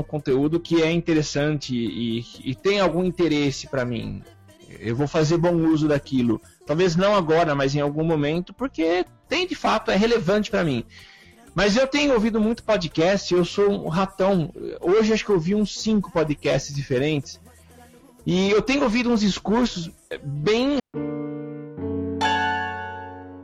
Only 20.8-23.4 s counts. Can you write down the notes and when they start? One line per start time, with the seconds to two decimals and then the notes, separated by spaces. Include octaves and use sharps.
20.94 D3 A#3 D4
21.77 F#2 A3
22.21 C#5 F#5 A5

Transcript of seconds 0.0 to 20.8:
um conteúdo que é interessante e, e tem algum interesse para mim. Eu vou fazer bom uso daquilo. Talvez não agora, mas em algum momento, porque tem de fato, é relevante para mim. Mas eu tenho ouvido muito podcast, eu sou um ratão. Hoje acho que eu ouvi uns cinco podcasts diferentes. E eu tenho ouvido uns discursos bem